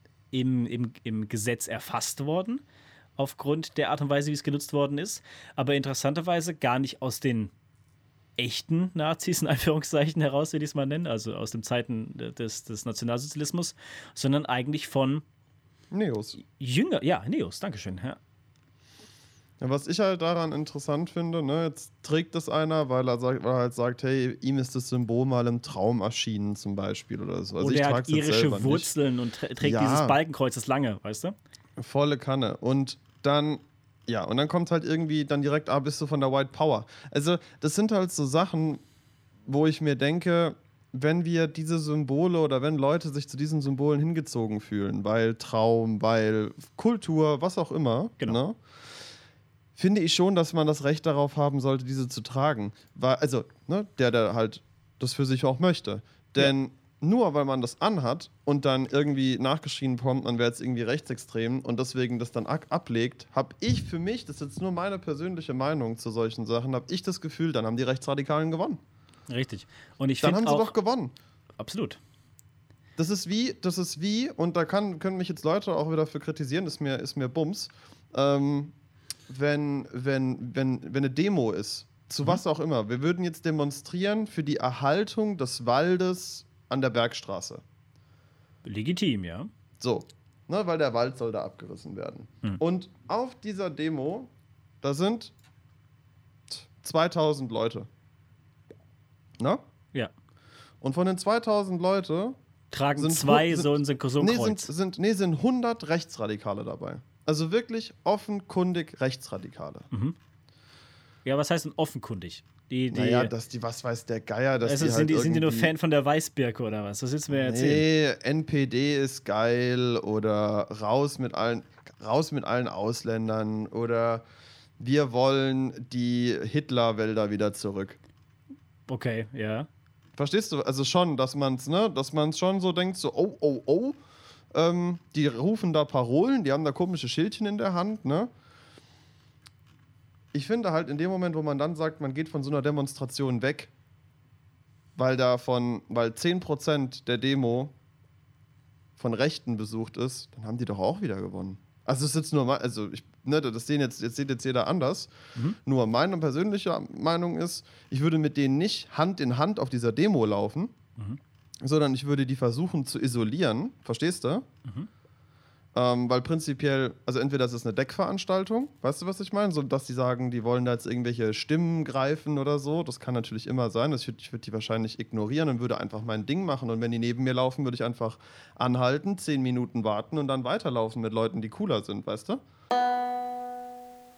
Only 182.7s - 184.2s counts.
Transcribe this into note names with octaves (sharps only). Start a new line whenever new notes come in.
B3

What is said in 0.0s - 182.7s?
im, im, im Gesetz erfasst worden, aufgrund der Art und Weise, wie es genutzt worden ist. Aber interessanterweise gar nicht aus den echten Nazis, in Anführungszeichen, heraus, wie die es mal nennen, also aus den Zeiten des, des Nationalsozialismus, sondern eigentlich von Neos. Jünger, ja, Neos, Dankeschön. Ja. Ja, was ich halt daran interessant finde, ne, jetzt trägt das einer, weil er, sagt, weil er halt sagt, hey, ihm ist das Symbol mal im Traum erschienen, zum Beispiel oder so. Also und ich er hat irische Wurzeln und trä- trägt Ja. dieses Balkenkreuz das lange, weißt du? nicht. Volle Kanne. Und dann, ja, und dann kommt halt irgendwie dann direkt, ah, bist du von der White Power. Also, das sind halt so Sachen, wo ich mir denke, wenn wir diese Symbole oder wenn Leute sich zu diesen Symbolen hingezogen fühlen, weil Traum, weil Kultur, was auch immer, Genau. ne? finde ich schon, dass man das Recht darauf haben sollte, diese zu tragen. Weil, also, ne, der, der halt das für sich auch möchte. Denn nur weil man das anhat und dann irgendwie nachgeschrien bekommt, man wäre jetzt irgendwie rechtsextrem und deswegen das dann ablegt, habe ich für mich, das ist jetzt nur meine persönliche Meinung zu solchen Sachen, habe ich das Gefühl, dann haben die Rechtsradikalen gewonnen. Richtig. Und ich Dann haben sie doch gewonnen. absolut. Das ist wie, das ist wie, und da kann, können mich jetzt Leute auch wieder für kritisieren, ist mir, ist mir Bums. Ähm, wenn, wenn, wenn, wenn eine Demo ist zu mhm. was auch immer. Wir würden jetzt demonstrieren für die Erhaltung des Waldes an der Bergstraße. Legitim, ja. So, ne, weil der Wald soll da abgerissen werden. Mhm. Und auf dieser Demo, da sind 2000 Leute. Na? Ja. Und von den 2000 Leute tragen sind, zwei sind, so ein so nee, sind, sind, nee, sind 100 Rechtsradikale dabei. Also wirklich offenkundig Rechtsradikale. Mhm. Ja, was heißt denn offenkundig? Die, die, naja, dass die, was weiß der Geier, dass also die sind, halt die, sind die nur Fan von der Weißbirke oder was? Das willst du mir erzählen? Nee, NPD ist geil oder raus mit allen, raus mit allen Ausländern oder wir wollen die Hitlerwälder wieder zurück. Okay, ja. Verstehst du? Also schon, dass man es, ne, dass man schon so denkt, so, oh, oh, oh, ähm, die rufen da Parolen, die haben da komische Schildchen in der Hand, ne? Ich finde halt in dem Moment, wo man dann sagt, man geht von so einer Demonstration weg, weil davon, weil 10% der Demo von Rechten besucht ist, dann haben die doch auch wieder gewonnen. Also es ist jetzt nur mal, also ich, ne, das sehen jetzt, jetzt sieht jetzt jeder anders. Mhm. Nur meine persönliche Meinung ist, ich würde mit denen nicht Hand in Hand auf dieser Demo laufen, mhm. sondern ich würde die versuchen zu isolieren. Verstehst du? Mhm. Ähm, weil prinzipiell, also entweder das ist eine Deckveranstaltung, weißt du, was ich meine? So, dass die sagen, die wollen da jetzt irgendwelche Stimmen greifen oder so. Das kann natürlich immer sein. Ich würde würd die wahrscheinlich ignorieren und würde einfach mein Ding machen. Und wenn die neben mir laufen, würde ich einfach anhalten, zehn Minuten warten und dann weiterlaufen mit Leuten, die cooler sind, weißt du?